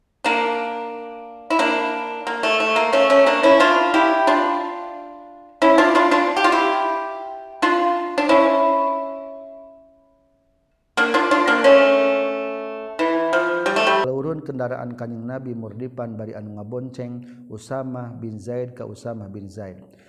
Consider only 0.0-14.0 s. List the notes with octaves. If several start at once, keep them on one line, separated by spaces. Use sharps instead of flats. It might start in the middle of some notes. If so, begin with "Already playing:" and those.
A#3 D4
E4
A#3 D4
A#3
A3
A3
A#3
A3 C#4
A3 C#4
A#3 D4
C#4 E4
D4 F4
E4 G4
D4 F4
C#4 E4
D4 F4
D4 F4
D4 F4
G4
F4
E4 G4
D4 F4
D4
C#4 E4
A#3 D4
D4 F4
D4 F4
A#3 D4
A3 C#4
E3
F3
G3
A3
G3